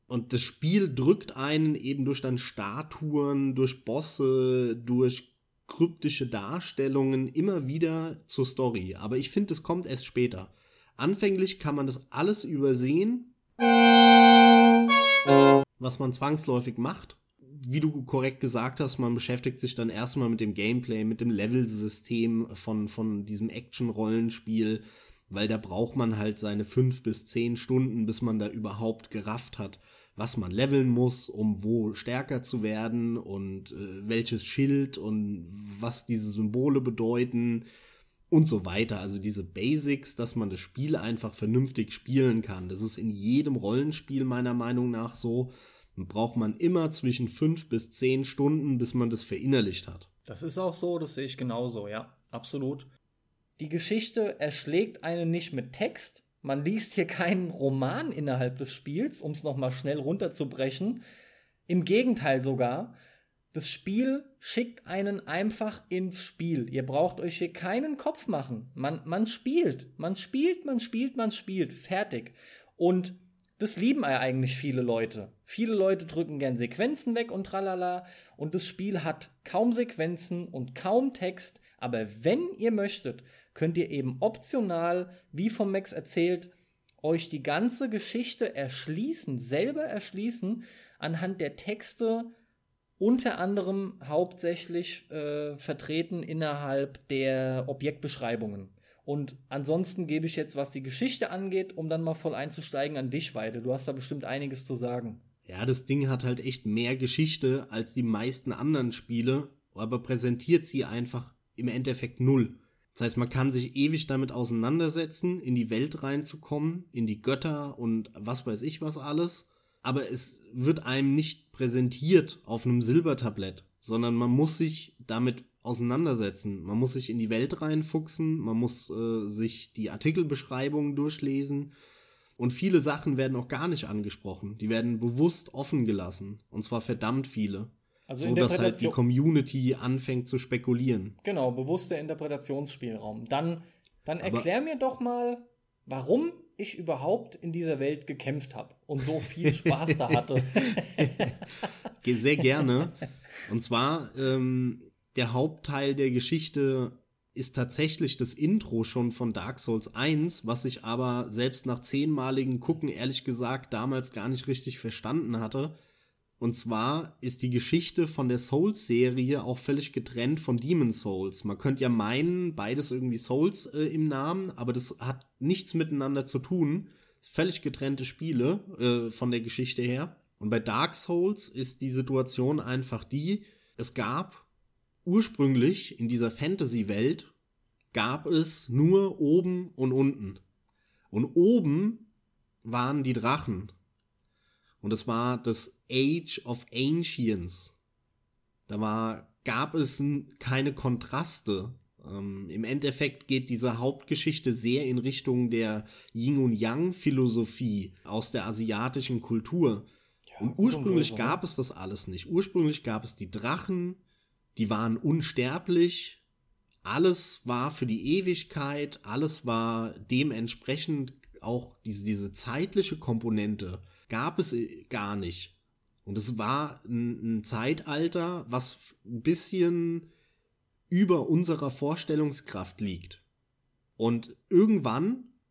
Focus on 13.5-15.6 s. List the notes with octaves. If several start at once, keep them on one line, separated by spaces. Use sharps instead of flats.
A#3 C5 F#5 G5
C#5 C#6
C#3 F4 C5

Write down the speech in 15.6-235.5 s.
was man zwangsläufig macht. Wie du korrekt gesagt hast, man beschäftigt sich dann erstmal mit dem Gameplay, mit dem Level-System von, von diesem Action-Rollenspiel, weil da braucht man halt seine fünf bis zehn Stunden, bis man da überhaupt gerafft hat, was man leveln muss, um wo stärker zu werden und äh, welches Schild und was diese Symbole bedeuten und so weiter. Also diese Basics, dass man das Spiel einfach vernünftig spielen kann. Das ist in jedem Rollenspiel meiner Meinung nach so. Braucht man immer zwischen fünf bis zehn Stunden, bis man das verinnerlicht hat. Das ist auch so, das sehe ich genauso, ja, absolut. Die Geschichte erschlägt einen nicht mit Text, man liest hier keinen Roman innerhalb des Spiels, um es nochmal schnell runterzubrechen. Im Gegenteil sogar. Das Spiel schickt einen einfach ins Spiel. Ihr braucht euch hier keinen Kopf machen. Man, man spielt. Man spielt, man spielt, man spielt. Fertig. Und das lieben ja eigentlich viele Leute. Viele Leute drücken gern Sequenzen weg und tralala. Und das Spiel hat kaum Sequenzen und kaum Text. Aber wenn ihr möchtet, könnt ihr eben optional, wie vom Max erzählt, euch die ganze Geschichte erschließen, selber erschließen, anhand der Texte, unter anderem hauptsächlich äh, vertreten innerhalb der Objektbeschreibungen. Und ansonsten gebe ich jetzt, was die Geschichte angeht, um dann mal voll einzusteigen, an dich weiter. Du hast da bestimmt einiges zu sagen. Ja, das Ding hat halt echt mehr Geschichte als die meisten anderen Spiele, aber präsentiert sie einfach im Endeffekt null. Das heißt, man kann sich ewig damit auseinandersetzen, in die Welt reinzukommen, in die Götter und was weiß ich was alles. Aber es wird einem nicht präsentiert auf einem Silbertablett, sondern man muss sich damit auseinandersetzen. Man muss sich in die Welt reinfuchsen, man muss äh, sich die Artikelbeschreibungen durchlesen. Und viele Sachen werden auch gar nicht angesprochen. Die werden bewusst offen gelassen. Und zwar verdammt viele. Also so dass halt die Community anfängt zu spekulieren. Genau, bewusster Interpretationsspielraum. Dann, dann erklär mir doch mal, warum ich überhaupt in dieser Welt gekämpft habe und so viel Spaß da hatte. Sehr gerne. Und zwar ähm, der Hauptteil der Geschichte ist tatsächlich das Intro schon von Dark Souls 1, was ich aber selbst nach zehnmaligen Gucken ehrlich gesagt damals gar nicht richtig verstanden hatte. Und zwar ist die Geschichte von der Souls-Serie auch völlig getrennt von Demon Souls. Man könnte ja meinen, beides irgendwie Souls äh, im Namen, aber das hat nichts miteinander zu tun. Völlig getrennte Spiele äh, von der Geschichte her. Und bei Dark Souls ist die Situation einfach die, es gab ursprünglich in dieser Fantasy-Welt gab es nur oben und unten. Und oben waren die Drachen und es war das Age of Ancients. Da war, gab es keine Kontraste. Ähm, Im Endeffekt geht diese Hauptgeschichte sehr in Richtung der Yin und Yang Philosophie aus der asiatischen Kultur. Ja, und ursprünglich und gab es das alles nicht. Ursprünglich gab es die Drachen, die waren unsterblich. Alles war für die Ewigkeit, alles war dementsprechend auch diese, diese zeitliche Komponente gab es äh, gar nicht. Und es war ein, ein Zeitalter, was ein bisschen über unserer Vorstellungskraft liegt. Und irgendwann